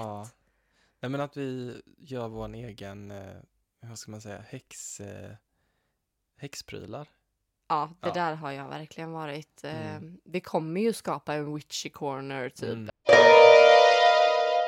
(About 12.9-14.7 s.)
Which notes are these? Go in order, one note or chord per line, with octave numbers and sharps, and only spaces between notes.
A#4 B4 D5 D#5 F5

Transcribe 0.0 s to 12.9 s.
Ja. Nej men att vi gör vår egen, eh, vad ska man säga, häx, eh, häxprylar. det Ja. där har jag verkligen varit. Eh, Mm. Vi kommer ju skapa en witchy corner typ Mm.